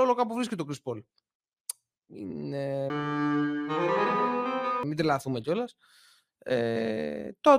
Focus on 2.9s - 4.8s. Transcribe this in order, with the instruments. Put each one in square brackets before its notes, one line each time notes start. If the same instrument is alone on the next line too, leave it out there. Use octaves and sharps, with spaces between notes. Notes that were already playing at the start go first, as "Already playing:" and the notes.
Already playing: [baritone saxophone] D3
D#3
F3
G3
G#3
B3
C4
B3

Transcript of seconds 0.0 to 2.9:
όλο κάπου βρίσκεται το Chris Paul. Είναι,